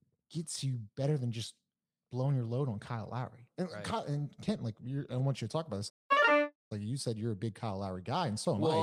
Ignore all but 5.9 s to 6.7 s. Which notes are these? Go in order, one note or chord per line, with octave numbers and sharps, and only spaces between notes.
C#5
D5
A#4
D4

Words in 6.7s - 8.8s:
Like you said, you're a big Kyle Lowry guy, and so am I.